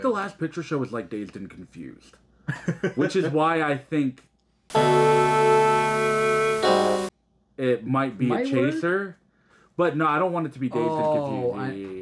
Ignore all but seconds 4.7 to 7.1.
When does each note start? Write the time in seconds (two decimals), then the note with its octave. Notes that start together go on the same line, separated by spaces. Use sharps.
4.75 D2 B2 A3 A4
6.63 G#2 G3 C4 F#4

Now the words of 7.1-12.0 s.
it might be Might a chaser. But no, I don't want it to be Dazed Oh, and Confused.